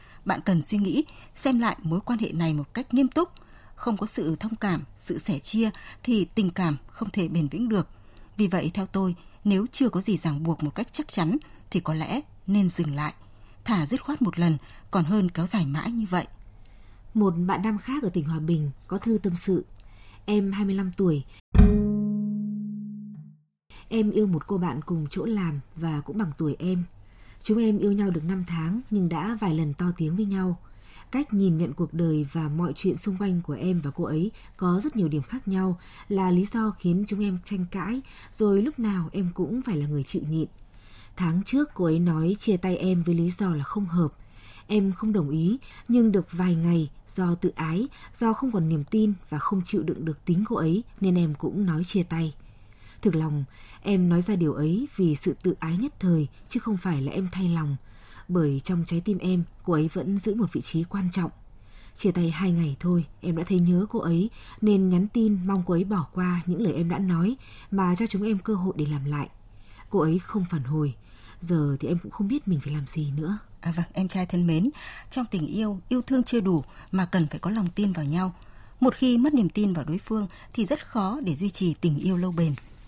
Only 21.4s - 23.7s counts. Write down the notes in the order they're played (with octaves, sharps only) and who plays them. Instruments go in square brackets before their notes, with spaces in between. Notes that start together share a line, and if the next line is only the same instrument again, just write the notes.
[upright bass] D3 G#3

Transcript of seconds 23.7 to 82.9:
em yêu một cô bạn cùng chỗ làm và cũng bằng tuổi em. Chúng em yêu nhau được 5 tháng nhưng đã vài lần to tiếng với nhau. Cách nhìn nhận cuộc đời và mọi chuyện xung quanh của em và cô ấy có rất nhiều điểm khác nhau là lý do khiến chúng em tranh cãi, rồi lúc nào em cũng phải là người chịu nhịn. Tháng trước cô ấy nói chia tay em với lý do là không hợp– Em không đồng ý, nhưng được vài ngày do tự ái, do không còn niềm tin và không chịu đựng được tính cô ấy nên em cũng nói chia tay. Thực lòng, em nói ra điều ấy vì sự tự ái nhất thời chứ không phải là em thay lòng. Bởi trong trái tim em, cô ấy vẫn giữ một vị trí quan trọng. Chia tay hai ngày thôi, em đã thấy nhớ cô ấy nên nhắn tin mong cô ấy bỏ qua những lời em đã nói mà cho chúng em cơ hội để làm lại. Cô ấy không phản hồi, giờ thì em cũng không biết mình phải làm gì nữa. À vâng, em trai thân mến, trong tình yêu, yêu thương chưa đủ mà cần phải có lòng tin vào nhau. Một khi mất niềm tin vào đối phương thì rất khó để duy trì tình yêu lâu bền.